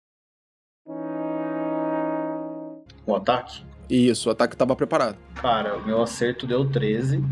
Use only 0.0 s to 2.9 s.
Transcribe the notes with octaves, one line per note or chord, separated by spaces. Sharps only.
E3 C#4 D#4